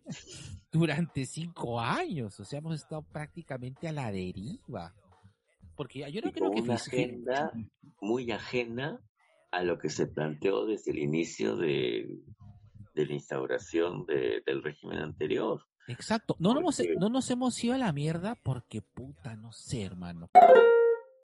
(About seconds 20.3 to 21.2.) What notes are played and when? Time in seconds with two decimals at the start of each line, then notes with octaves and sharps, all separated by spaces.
20.35 F#5
20.42 F5
20.48 C5
20.55 A#4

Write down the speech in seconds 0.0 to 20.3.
durante cinco años. O sea, hemos estado prácticamente a la deriva. Porque yo no creo que una agenda muy ajena a lo que se planteó desde el inicio de, de la instauración de- del régimen anterior. Exacto. No, Porque- no nos hemos ido a la mierda porque puta, no sé, hermano.